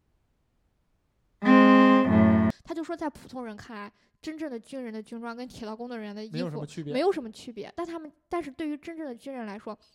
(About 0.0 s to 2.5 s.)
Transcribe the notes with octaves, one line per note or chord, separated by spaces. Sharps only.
G#3 C4
F#2 A2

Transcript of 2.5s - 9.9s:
他就说，在普通人看来，真正的军人的军装跟铁道工作人员的衣服有什么区别，没有什么区别，但他们但是对于真正的军人来说，